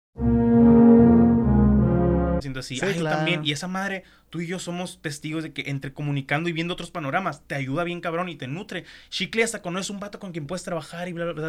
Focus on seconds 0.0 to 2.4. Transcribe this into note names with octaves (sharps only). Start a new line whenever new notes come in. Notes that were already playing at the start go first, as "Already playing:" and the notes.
C2 A#2 A#3
D#2 C#3
F2 C3
C#2 C3 G#3
C#2 C#3 F3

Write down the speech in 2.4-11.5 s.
siento así sí, también y esa madre tú y yo somos testigos de que entre comunicando y viendo otros panoramas te ayuda bien cabrón y te nutre. Chicle hasta conoces un vato con quien puedes trabajar y bla, bla, bla.